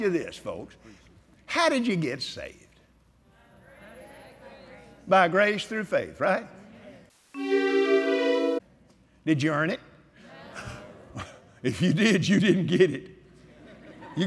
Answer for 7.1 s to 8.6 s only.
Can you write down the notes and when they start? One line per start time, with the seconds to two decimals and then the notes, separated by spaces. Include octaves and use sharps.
7.34 C#4 G4
7.51 A#4
7.69 E4
7.85 E5
8.02 C#4 B4
8.18 A#4
8.35 E4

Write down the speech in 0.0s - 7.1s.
you this, folks. How did you get saved? By grace through faith, right?